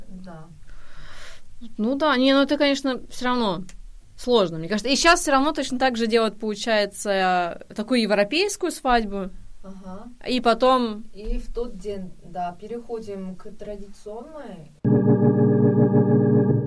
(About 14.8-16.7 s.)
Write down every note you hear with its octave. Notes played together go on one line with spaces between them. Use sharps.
A#2 C#3 G3 A#3 D4 G#4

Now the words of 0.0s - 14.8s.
Да. Ну да, не, ну это, конечно, все равно сложно, мне кажется. И сейчас все равно точно так же делают, получается, такую европейскую свадьбу. Ага. И потом... И в тот день, да, переходим к традиционной.